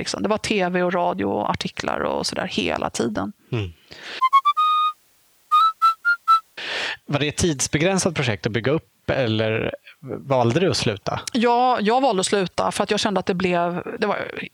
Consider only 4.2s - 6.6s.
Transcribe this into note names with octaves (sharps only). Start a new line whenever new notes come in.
C6
C#6
D6
D#6
D#6
E6
E6
F6
E6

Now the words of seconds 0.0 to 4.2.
Liksom. Det var tv och radio och artiklar och sådär hela tiden. Mm.